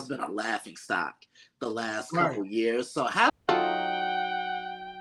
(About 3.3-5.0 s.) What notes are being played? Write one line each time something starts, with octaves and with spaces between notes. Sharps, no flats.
F#3 D#4 F4 A4 F#5 G5